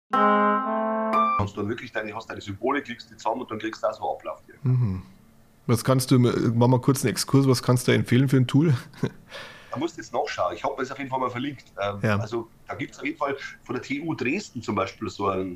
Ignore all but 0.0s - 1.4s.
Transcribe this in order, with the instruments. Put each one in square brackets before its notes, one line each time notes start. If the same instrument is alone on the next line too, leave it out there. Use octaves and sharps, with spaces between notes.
[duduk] G#3 [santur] C4
[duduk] A3
[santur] D6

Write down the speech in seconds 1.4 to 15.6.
kannst dann wirklich deine, hast deine Symbole, klickst die zusammen und dann kriegst du auch so einen Ablauf. Mhm. Was kannst du, mach mal kurz einen Exkurs, was kannst du empfehlen für ein Tool? Da musst du jetzt nachschauen. Ich habe es auf jeden Fall mal verlinkt. Ähm, ja. Also da gibt es auf jeden Fall von der TU Dresden zum Beispiel so einen,